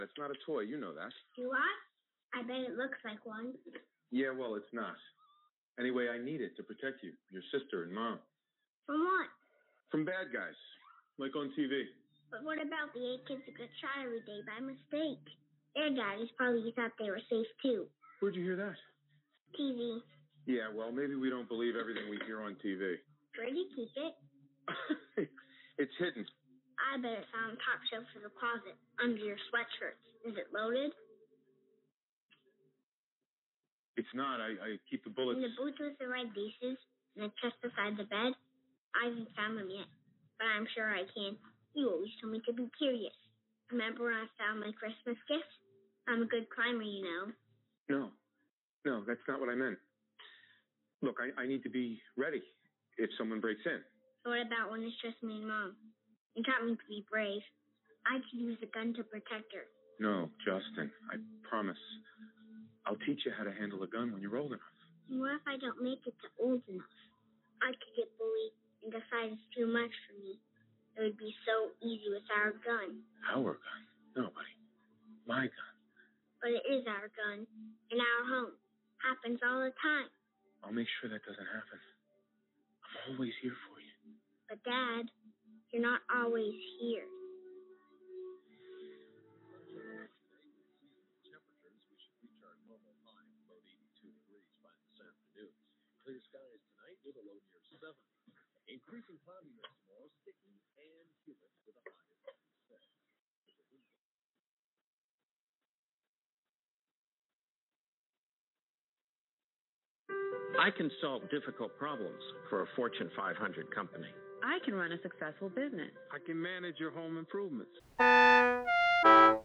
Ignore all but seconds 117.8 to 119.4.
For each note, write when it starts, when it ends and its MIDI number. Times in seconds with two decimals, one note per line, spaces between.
118.00 118.63 59
118.00 118.41 81
118.67 119.02 77
119.04 119.33 45
119.04 119.28 64
119.04 119.29 67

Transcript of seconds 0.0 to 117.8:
It's not a toy. You know that. Do I? I bet it looks like one. Yeah, well, it's not. Anyway, I need it to protect you, your sister, and mom. From what? From bad guys, like on TV. But what about the eight kids that got shot every day by mistake? Their daddies probably thought they were safe too. Where'd you hear that? TV. Yeah, well, maybe we don't believe everything we hear on TV. Where do you keep it? it's hidden. I bet it's on top shelf of the closet, under your sweatshirts. Is it loaded? It's not. I, I keep the bullets. In the boots with the red laces, and the chest beside the bed. I haven't found them yet, but I'm sure I can. You always told me to be curious. Remember when I found my Christmas gift? I'm a good climber, you know. No, no, that's not what I meant. Look, I, I need to be ready if someone breaks in. So what about when it's just me and Mom? You taught me to be brave. I could use a gun to protect her. No, Justin, I promise. I'll teach you how to handle a gun when you're old enough. What if I don't make it to old enough? I could get bullied and decide it's too much for me. It would be so easy with our gun. Our gun? No, buddy. My gun. but it is our gun in our home. Happens all the time. I'll make sure that doesn't happen. I'm always here for you. But Dad, you're not always here. temperatures, we should reach our normal high of about 82 degrees by this afternoon. Clear skies tonight with a low near 70. Increasing cloudiness tomorrow, sticky and humid with a high of 56. I can solve difficult problems for a Fortune 500 company. I can run a successful business. I can manage your home improvements.